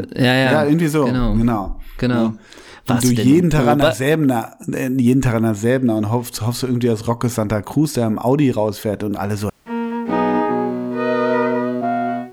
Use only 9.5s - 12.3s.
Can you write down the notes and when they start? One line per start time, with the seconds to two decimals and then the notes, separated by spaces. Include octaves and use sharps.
9.67 A#3
10.08 B1 B3 D#4 G#4
10.49 B2 F#3
10.94 A#4 B4 D#5
11.82 B2 F#4 F5